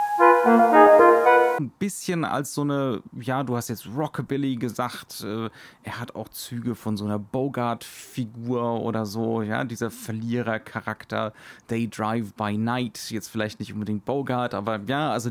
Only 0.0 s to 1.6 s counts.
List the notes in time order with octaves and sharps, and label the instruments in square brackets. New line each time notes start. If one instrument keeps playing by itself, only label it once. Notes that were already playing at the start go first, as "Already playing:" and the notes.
Already playing: [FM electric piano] G#5
[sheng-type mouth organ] F4 B4
[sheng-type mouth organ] A#3 [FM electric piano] F#5
[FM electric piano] F5
[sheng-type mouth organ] D#4 G#4 [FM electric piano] D#5
[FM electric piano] D#5
[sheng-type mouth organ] F4 [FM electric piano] A#4
[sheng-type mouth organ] B4 F#5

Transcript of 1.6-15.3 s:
ein bisschen als so eine, ja, du hast jetzt Rockabilly gesagt, äh, er hat auch Züge von so einer Bogart-Figur oder so, ja, dieser Verlierercharakter, They Drive by Night, jetzt vielleicht nicht unbedingt Bogart, aber ja, also